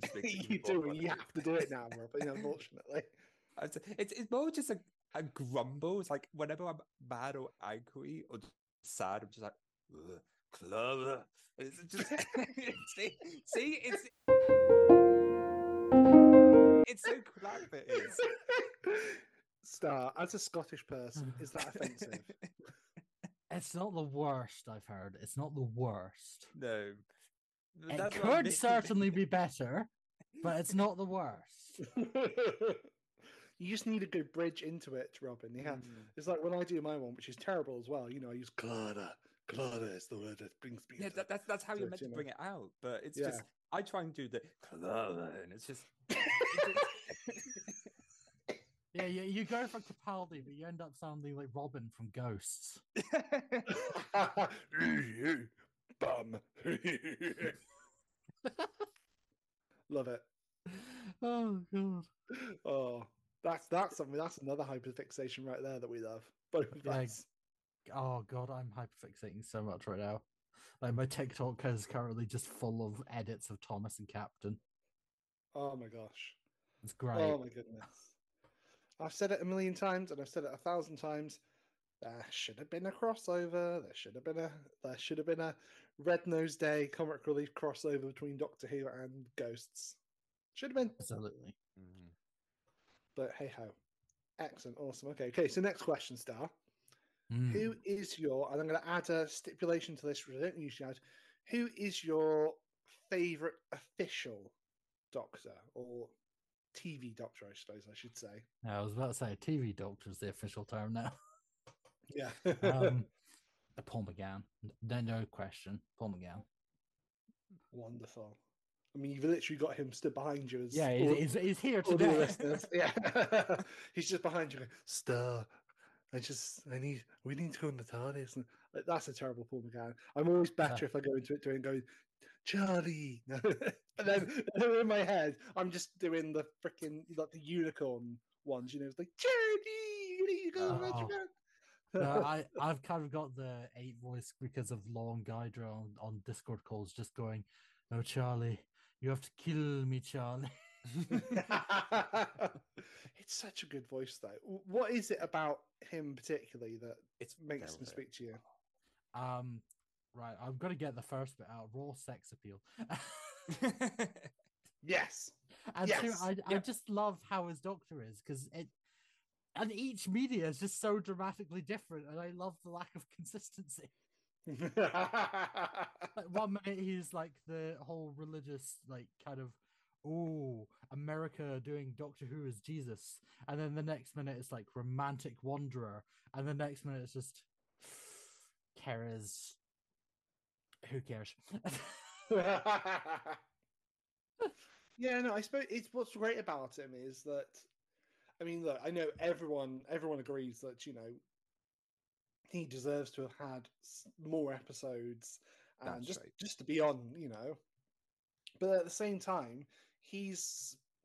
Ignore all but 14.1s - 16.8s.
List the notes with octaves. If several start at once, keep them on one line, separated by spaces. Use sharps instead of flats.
C5
C5
A#4
F4
C4
C4
D#4
C5
A#4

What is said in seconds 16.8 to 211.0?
it's so crap. It is. Star, as a Scottish person, is that offensive? It's not the worst I've heard. It's not the worst. no, It That's what I'm could certainly be better, but it's not the worst. you just need a good bridge into it, Robin. Yeah. Mm. It's like when I do my one, which is terrible as well. You know, I use Clara. Clara is the word that brings me. Yeah, to- that, that's that's how you're meant you to know. bring it out. But it's Yeah. just I try and do the Clover, and it's just Yeah, you, you go for Capaldi, but you end up sounding like Robin from Ghosts. bum. Love it. Oh god. Oh, that's that's something. That's another hyperfixation right there that we love. Both of us. Oh god, I'm hyperfixating so much right now. Like my TikTok is currently just full of edits of Thomas and Captain. Oh my gosh. It's great. Oh my goodness. I've said it a million times and I've said it a thousand times. There should have been a crossover. There should have been a there should have been a Red Nose Day comic relief crossover between Doctor Who and Ghosts. Should have been, Absolutely. Mm. but hey ho. Excellent, awesome. Okay, okay. So next question, Star. Mm. Who is your? And I'm going to add a stipulation to this, which I don't usually add. Who is your favorite official Doctor or TV Doctor? I suppose I should say. I was about to say TV doctor is the official term now. Yeah. Um, Paul McGann. No, no question. Paul McGann. Wonderful. I mean, you've literally got him stood behind you. As Yeah, all- he's, he's, he's here all today. Yeah, he's just behind you. Going, Star, I just, I need, we need to go in the TARDIS. And like, that's a terrible Paul McGann. I'm always better if I go into it doing going, Charlie. and then in my head, I'm just doing the freaking like the unicorn ones. You know, it's like Charlie, you need to go. Oh. No, I, I've kind of got the eight voice because of Long Guidra on, on Discord calls just going, No, Charlie, you have to kill me, Charlie. it's such a good voice, though. What is it about him particularly that it's makes him speak to you? Um, right, I'm gonna get the first bit out. Raw sex appeal. Yes. and Yes, I, I yep. just love how his doctor is because it and each media is just so dramatically different, and I love the lack of consistency. Like one minute he's like the whole religious, like kind of, oh, America doing Doctor Who is Jesus, and then the next minute it's like romantic wanderer, and the next minute it's just Kara's. Who cares? yeah, no, I suppose it's what's great about him is that I mean, look, I know everyone everyone agrees that, you know, he deserves to have had more episodes and That's just right. just to be on, you know. But at the same time, he's